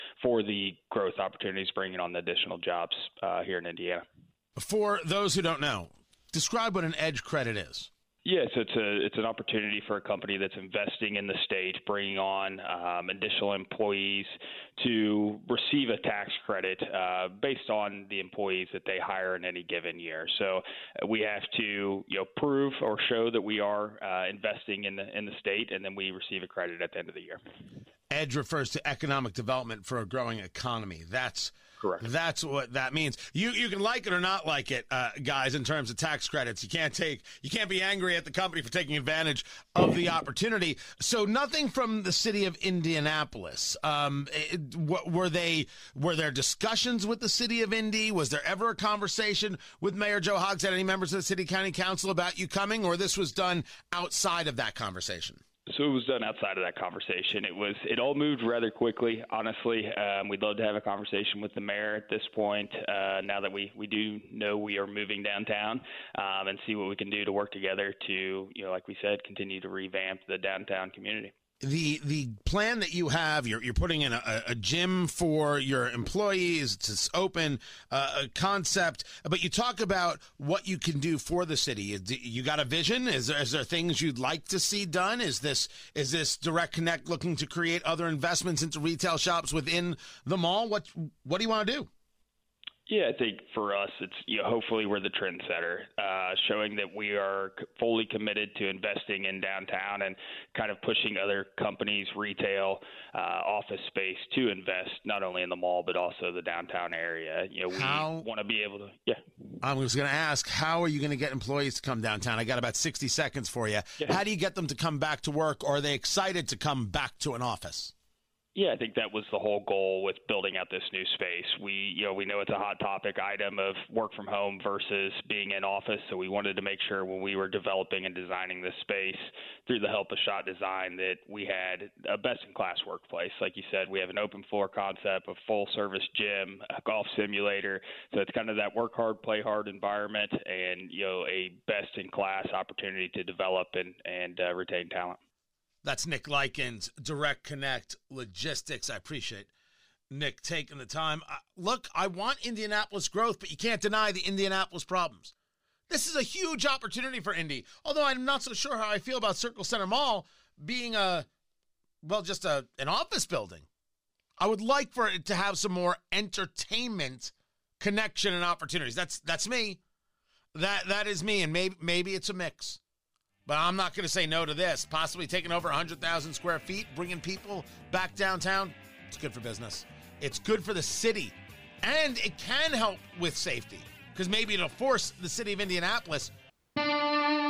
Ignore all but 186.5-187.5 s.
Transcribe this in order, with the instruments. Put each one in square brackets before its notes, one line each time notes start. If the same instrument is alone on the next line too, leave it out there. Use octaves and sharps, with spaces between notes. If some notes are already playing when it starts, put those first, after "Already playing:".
[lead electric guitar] D4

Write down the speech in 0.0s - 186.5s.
for the growth opportunities, bringing on the additional jobs uh, here in Indiana. For those who don't know, describe what an Edge credit is. Yes, it's a it's an opportunity for a company that's investing in the state, bringing on um, additional employees to receive a tax credit uh, based on the employees that they hire in any given year. So uh, we have to you know prove or show that we are uh, investing in the in the state, and then we receive a credit at the end of the year. EDGE refers to economic development for a growing economy. That's Correct. That's what that means. You you can like it or not like it, uh, guys. In terms of tax credits, you can't take you can't be angry at the company for taking advantage of the opportunity. So nothing from the city of Indianapolis. Um, it, were they were there discussions with the city of Indy? Was there ever a conversation with Mayor Joe Hogsett, any members of the city county council about you coming, or this was done outside of that conversation? So it was done outside of that conversation. It was it all moved rather quickly. Honestly, um, we'd love to have a conversation with the mayor at this point. Uh, now that we we do know we are moving downtown, um, and see what we can do to work together to you know, like we said, continue to revamp the downtown community the the plan that you have you're, you're putting in a, a gym for your employees it's this open uh, a concept but you talk about what you can do for the city. You got a vision? Is there, is there things you'd like to see done? Is this is this direct connect looking to create other investments into retail shops within the mall? What what do you want to do yeah, I think for us, it's you know, hopefully we're the trendsetter, uh, showing that we are fully committed to investing in downtown and kind of pushing other companies, retail, uh, office space to invest not only in the mall but also the downtown area. You know, we want to be able to. Yeah, I was going to ask, how are you going to get employees to come downtown? I got about sixty seconds for you. Yeah. How do you get them to come back to work? Or are they excited to come back to an office? Yeah, I think that was the whole goal with building out this new space. We, you know, we know it's a hot topic item of work from home versus being in office, so we wanted to make sure when we were developing and designing this space through the help of Shot Design that we had a best-in-class workplace. Like you said, we have an open floor concept, a full-service gym, a golf simulator, so it's kind of that work hard, play hard environment, and you know, a best-in-class opportunity to develop and and uh, retain talent. That's Nick Likens, Direct Connect Logistics. I appreciate Nick taking the time. Uh, look, I want Indianapolis growth, but you can't deny the Indianapolis problems. This is a huge opportunity for Indy. Although I'm not so sure how I feel about Circle Centre Mall being a, well, just a an office building. I would like for it to have some more entertainment connection and opportunities. That's that's me. That that is me, and maybe maybe it's a mix. But I'm not going to say no to this. Possibly taking over 100,000 square feet, bringing people back downtown. It's good for business. It's good for the city. And it can help with safety because maybe it'll force the city of Indianapolis